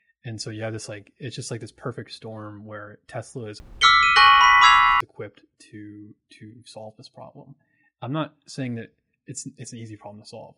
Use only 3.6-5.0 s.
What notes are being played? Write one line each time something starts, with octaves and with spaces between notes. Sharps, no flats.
D6 E6 F6 B6 C#7 G7
D#7
G#5 C#6 F#6 A#6 F#7
B5 B6
B5 D6 E6 G#6 C7 F7